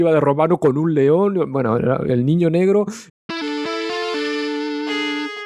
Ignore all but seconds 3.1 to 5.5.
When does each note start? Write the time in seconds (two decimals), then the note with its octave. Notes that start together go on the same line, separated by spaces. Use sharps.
3.30 E4
3.41 D4 A4
3.66 E4
3.90 F4
4.14 D4
4.87 G#4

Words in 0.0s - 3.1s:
iba de romano, con un león, bueno, el niño negro,